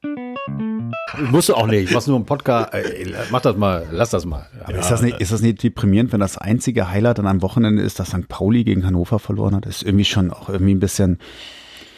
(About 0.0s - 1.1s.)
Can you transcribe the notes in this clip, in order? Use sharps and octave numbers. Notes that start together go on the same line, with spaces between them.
D4
B3
C#5
C#2
A3
A#2
E5